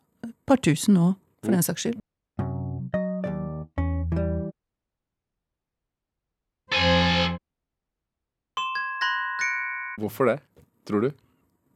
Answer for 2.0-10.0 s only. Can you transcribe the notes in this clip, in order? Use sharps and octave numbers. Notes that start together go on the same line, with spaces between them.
F#2 C3 F#3
F#3 D#5
D#2 A#2 D5
E2 C#4
E3 G3
F2 A4 C5 G#5
C6 D6 E7
G#6
B5 C6 F#6 G#6 A#6
F#6 A6 A#6 C#7 D7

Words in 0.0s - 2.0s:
et par tusen nå, for den saks skyld.